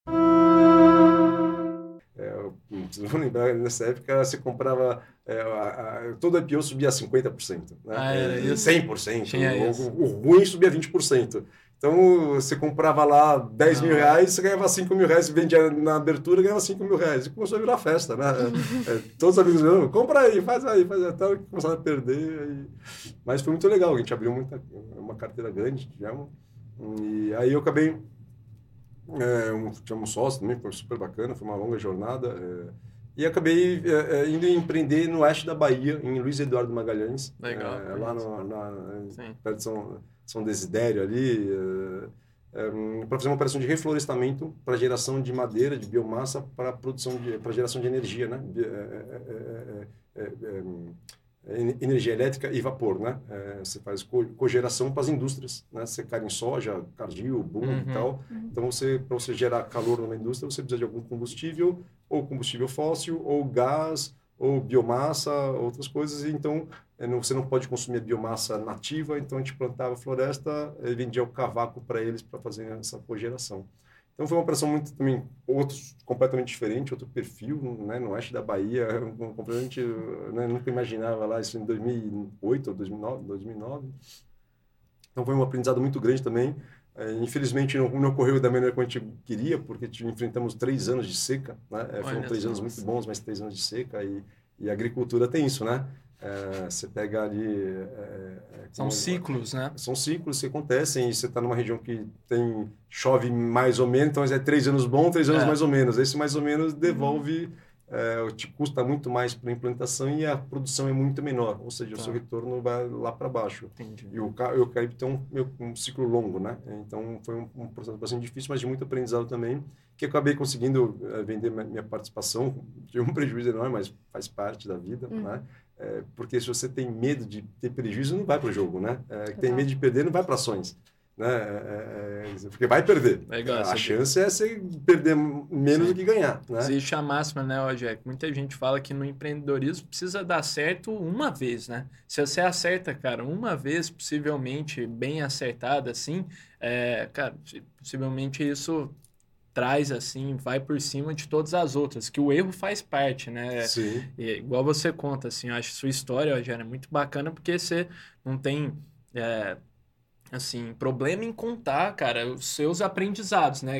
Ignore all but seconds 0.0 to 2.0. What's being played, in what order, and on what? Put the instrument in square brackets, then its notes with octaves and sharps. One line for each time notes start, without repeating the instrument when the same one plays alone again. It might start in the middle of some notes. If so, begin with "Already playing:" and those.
[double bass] F3 E4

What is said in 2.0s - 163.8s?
é, vocês vão lembrar, nessa época você comprava, é, a, a, todo IPO subia 50%, né, ah, é, 100%, o, o, ruim subia 20%. Então, você comprava lá 10 mil reais, você ganhava 5 mil reais, vendia na abertura, ganhava 5 mil reais. E começou a virar festa, né? é, todos os amigos meus, compra aí, faz aí, faz aí. Até começaram a perder. Aí... Mas foi muito legal, a gente abriu muita, uma carteira grande, tivemos. E aí eu acabei... É, um, tivemos um sócio também, foi super bacana, foi uma longa jornada. É, E acabei é, indo empreender no oeste da Bahia, em Luiz Eduardo Magalhães. Legal. É, lá no, na, perto de São, São Desidério ali. É, para fazer uma operação de reflorestamento para geração de madeira, de biomassa, para produção para geração de energia, né? Energia elétrica e vapor, né? É, você faz cogeração para as indústrias, né? Secar em soja, cardil, bumbo uhum. e tal. Uhum. Então, você, para você gerar calor numa indústria, você precisa de algum combustível, ou combustível fóssil, ou gás, ou biomassa, outras coisas. Então, é, você não pode consumir a biomassa nativa, então a gente plantava floresta e vendia o cavaco para eles para fazer essa cogeração. Então foi uma operação muito também outro completamente diferente, outro perfil, né, no oeste da Bahia, completamente, né, nunca imaginava lá isso em 2008 ou 2009, 2009. Então foi um aprendizado muito grande também. É, infelizmente não, não, ocorreu da maneira como a gente queria, porque enfrentamos três anos de seca, né? É, foram três anos muito bons, mas três anos de seca e, e a agricultura tem isso, né? É, você pega ali. É, é são ciclos, né? São ciclos que acontecem e você está numa região que tem chove mais ou menos, então é três anos bom, três anos é. mais ou menos. Esse mais ou menos devolve. Uhum é, te custa muito mais para a implantação e a produção é muito menor, ou seja, tá. o seu retorno vai lá para baixo. Entendi. E o, o eucalipto tem um, um, ciclo longo, né? Então foi um, um, processo bastante difícil, mas de muito aprendizado também, que acabei conseguindo é, vender minha participação. Tive um prejuízo enorme, mas faz parte da vida, uhum. né? É, porque se você tem medo de ter prejuízo, não vai para o jogo, né? É, tem medo de perder, não vai para ações. Né? É, é, é, porque vai perder. Legal, a chance é você perder menos Sim. do que ganhar. Né? Existe a máxima, né, Rogério? Muita gente fala que no empreendedorismo precisa dar certo uma vez, né? Se você acerta, cara, uma vez, possivelmente bem acertada, assim, é, cara, possivelmente isso traz assim, vai por cima de todas as outras, que o erro faz parte, né? Sim. E, igual você conta, assim, eu acho sua história, Rogério, é muito bacana porque você não tem. É, assim, problema em contar, cara, os seus aprendizados, né?